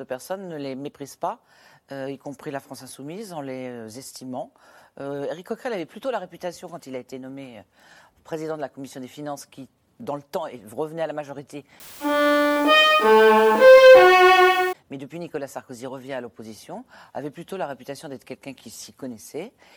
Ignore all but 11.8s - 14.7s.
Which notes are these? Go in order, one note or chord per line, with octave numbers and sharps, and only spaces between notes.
D4
D#5
A3
C5
F#4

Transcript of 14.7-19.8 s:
mais depuis Nicolas Sarkozy revient à l'opposition, avait plutôt la réputation d'être quelqu'un qui s'y connaissait.